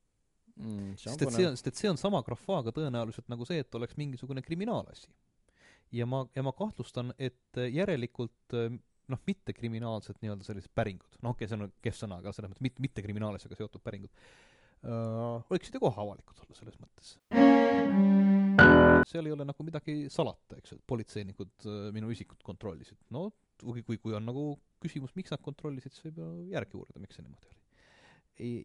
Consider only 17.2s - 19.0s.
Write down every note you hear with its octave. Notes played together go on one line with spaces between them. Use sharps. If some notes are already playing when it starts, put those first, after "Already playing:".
A#3 C#4
G3
E1 D4 F#6